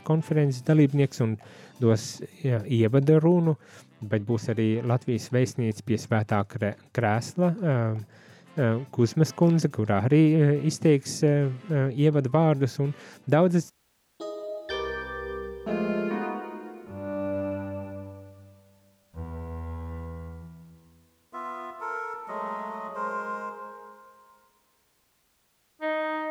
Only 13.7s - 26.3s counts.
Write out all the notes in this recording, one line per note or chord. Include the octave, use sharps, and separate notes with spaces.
E4 G#4 D#5
C2 G4 A#4 B4 D6 G6 A6
F3 G#3 A3 F4
B3 D#4 F#4
G2 D4
E2
B3 F4 E5
A4 A#4
F#3 G#3 A3 D#5
G#3 A#4 C5
D#4